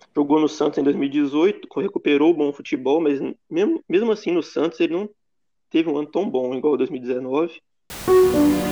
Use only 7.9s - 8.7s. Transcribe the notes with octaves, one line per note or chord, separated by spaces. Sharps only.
D#2 D3 F#3 B3 F4 F#4
D4